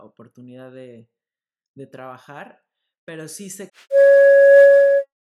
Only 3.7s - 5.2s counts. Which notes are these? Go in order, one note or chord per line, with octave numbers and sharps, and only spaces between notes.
C#5